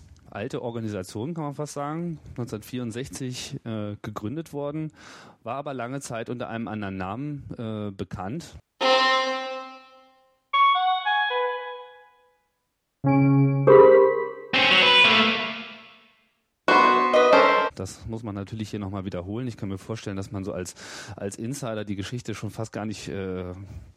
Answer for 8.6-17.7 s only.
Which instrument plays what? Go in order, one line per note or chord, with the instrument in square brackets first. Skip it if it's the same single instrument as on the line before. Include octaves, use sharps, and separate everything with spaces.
[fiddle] C4
[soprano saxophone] C#6
F#5
G#5
B4
[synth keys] C#3 C#4 D7
[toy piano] G4 G#4 A#4 [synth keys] C5 B5 B6
[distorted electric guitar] C4 C#4
F#3
B4
A3 A#3
[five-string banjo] B3 F#4 [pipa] C5
[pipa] B4 D#5
[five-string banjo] C#4 A4 A#4 [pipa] C5